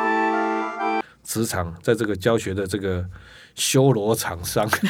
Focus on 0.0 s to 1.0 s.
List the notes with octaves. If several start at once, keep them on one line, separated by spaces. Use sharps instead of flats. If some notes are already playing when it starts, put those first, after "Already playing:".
Already playing: A3 E4 G4 A5
F5
A3 E4 G4 G5